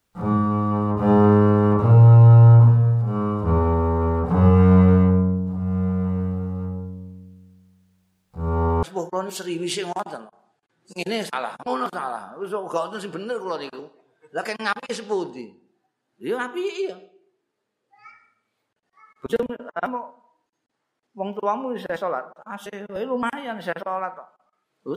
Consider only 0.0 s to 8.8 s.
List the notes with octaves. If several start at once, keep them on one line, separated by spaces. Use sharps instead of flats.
G#2
G#2
A#2
A#2
G#2
E2
F#2
F#2
E2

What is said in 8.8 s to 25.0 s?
sepuh kula seriwi sing ngoten ngene salah ngono salah wis gak ono sing bener kula niku lah keng ngapi sepundi ya ngapi iya Bojomu kamu wong tuamu saya salat, asih wae lumayan saya salat kok. Lho